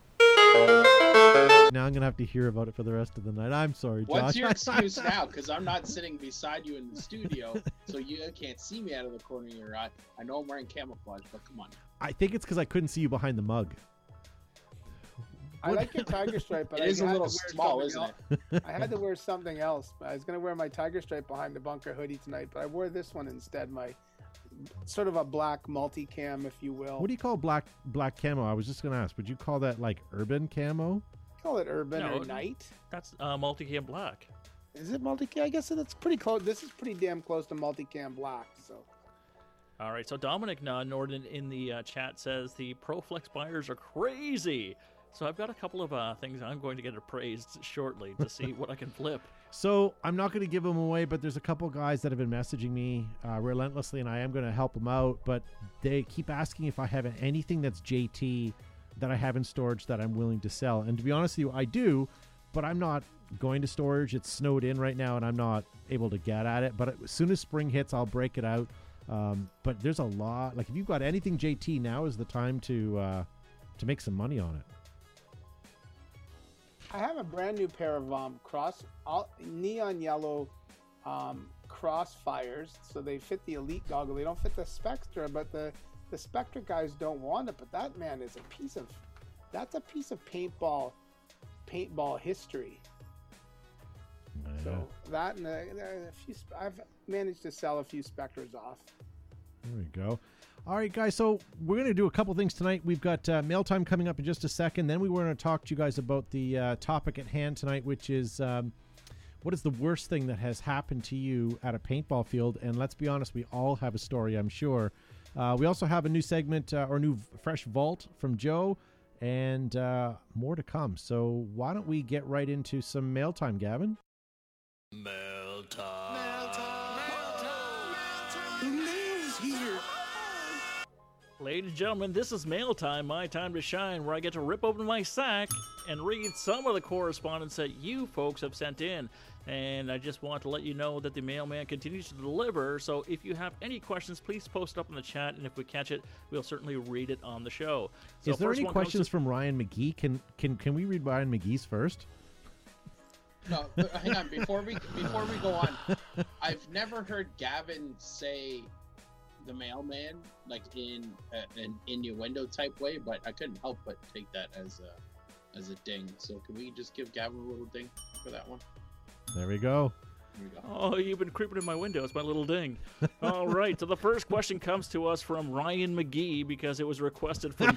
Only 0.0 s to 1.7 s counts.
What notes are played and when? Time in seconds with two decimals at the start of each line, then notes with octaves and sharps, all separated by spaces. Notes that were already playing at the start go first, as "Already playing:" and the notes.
0.20 A#4
0.37 G#4
0.54 A#2
0.68 A#3
0.84 C5
1.00 E4
1.14 A3
1.34 C#3
1.49 A4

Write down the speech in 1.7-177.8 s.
Now I'm gonna have to hear about it for the rest of the night. I'm sorry, Josh. What's your excuse now? Because I'm not sitting beside you in the studio, so you can't see me out of the corner of your eye. I know I'm wearing camouflage, but come on. I think it's because I couldn't see you behind the mug. I like your tiger stripe, but It I is a little small, isn't it? else. I had to wear something else. I was gonna wear my tiger stripe behind the bunker hoodie tonight, but I wore this one instead. My sort of a black multicam, if you will. What do you call black black camo? I was just gonna ask. Would you call that like urban camo? call it urban No, or night? That's uh, multicam black. Is it multicam? I guess that's pretty close. This is pretty damn close to multicam black. So All right, so Dominic Norden in the uh, chat says the ProFlex buyers are crazy. So I've got a couple of uh, things I'm going to get appraised shortly to see what I can flip. So I'm not going to give them away, but there's a couple guys that have been messaging me uh, relentlessly, and I am going to help them out. But they keep asking if I have anything that's JT that I have in storage that I'm willing to sell. And to be honest with you, I do, but I'm not going to storage. It's snowed in right now, and I'm not able to get at it. But as soon as spring hits, I'll break it out. Um, but there's a lot. Like if you've got anything JT, now is the time to uh, to make some money on it. I have a brand new pair of um, cross all, neon yellow um, crossfires, so they fit the elite goggle. They don't fit the Spectra, but the the Spectra guys don't want it. But that man is a piece of that's a piece of paintball paintball history. So that and a, a few, I've managed to sell a few Spectres off. There we go. All right, guys. So we're going to do a couple things tonight. We've got uh, mail time coming up in just a second. Then we were going to talk to you guys about the uh, topic at hand tonight, which is um, what is the worst thing that has happened to you at a paintball field? And let's be honest, we all have a story, I'm sure. Uh, we also have a new segment uh, or new fresh vault from Joe, and uh, more to come. So why don't we get right into some mail time, Gavin? Ladies and gentlemen, this is mail time, my time to shine, where I get to rip open my sack and read some of the correspondence that you folks have sent in. And I just want to let you know that the mailman continues to deliver. So if you have any questions, please post up in the chat, and if we catch it, we'll certainly read it on the show. So is there any questions to- from Ryan McGee? Can can can we read Ryan McGee's first? No, hang on. Before we before we go on, I've never heard Gavin say the mailman like in a, an innuendo type way, but I couldn't help but take that as a as a ding. So can we just give Gavin a little ding for that one? There we go. Here we go. Oh, you've been creeping in my window. It's my little ding. All right. So the first question comes to us from Ryan McGee because it was requested from